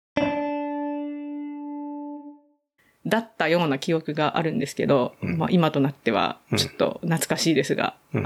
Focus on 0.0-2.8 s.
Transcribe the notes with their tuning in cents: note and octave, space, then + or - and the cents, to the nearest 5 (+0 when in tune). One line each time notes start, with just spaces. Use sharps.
D4 -15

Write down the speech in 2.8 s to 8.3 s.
だったような記憶があるんですけど、うん。まあ今となってはちょっと懐かしいですが、うん。